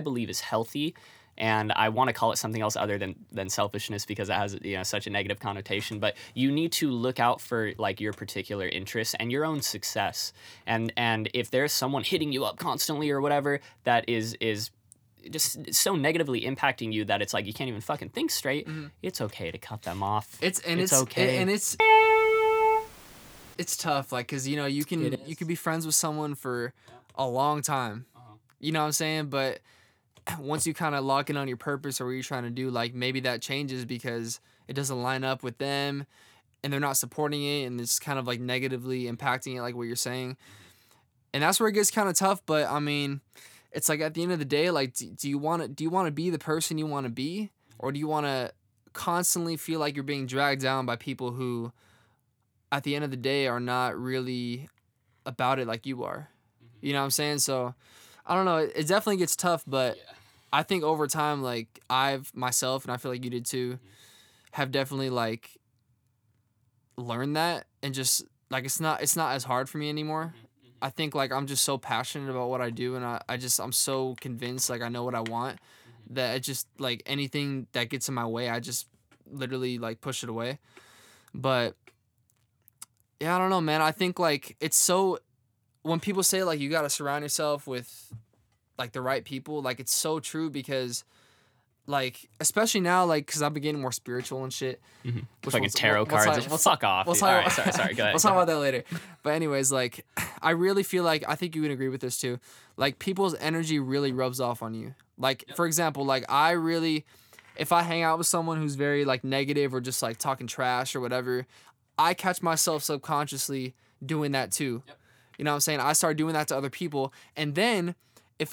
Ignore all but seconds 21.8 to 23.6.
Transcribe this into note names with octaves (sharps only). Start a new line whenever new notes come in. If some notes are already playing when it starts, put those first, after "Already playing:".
Already playing: A4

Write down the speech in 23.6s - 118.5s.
it's tough, like because you know you can you can be friends with someone for a long time, Uh-huh. you know what I'm saying. But once you kind of lock in on your purpose or what you're trying to do, like maybe that changes because it doesn't line up with them, and they're not supporting it and it's kind of like negatively impacting it like what you're saying. And that's where it gets kind of tough but i mean it's like at the end of the day like do, do you want to do you want to be the person you want to be? Or do you want to constantly feel like you're being dragged down by people who at the end of the day are not really about it like you are? Mm-hmm. You know what i'm saying? So i don't know it, it definitely gets tough but i think over time like i've myself and i feel like you did too mm-hmm. have definitely like learned that and just like it's not it's not as hard for me anymore. Mm-hmm. Mm-hmm. I think like i'm just so passionate about what i do and i, I just i'm so convinced like i know what i want that it just like anything that gets in my way i just literally like push it away. But yeah i don't know man. I think like it's so when people say like you got to surround yourself with like the right people like it's so true because like especially now like because i've been getting more spiritual and shit mm-hmm. which Fucking we'll- tarot we'll- we'll cards. talk- we'll Fuck off. we'll dude. talk All right, sorry, sorry. Go ahead. We'll talk about that later. But anyways, like I really feel like I think you would agree with this too. Like people's energy really rubs off on you. Like for example, like I really if I hang out with someone who's very like negative or just like talking trash or whatever, I catch myself subconsciously doing that too. You know what I'm saying? I start doing that to other people and then if